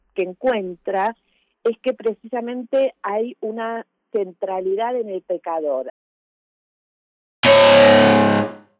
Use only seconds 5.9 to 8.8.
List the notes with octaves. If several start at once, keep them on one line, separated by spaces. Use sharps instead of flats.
G#2 C#5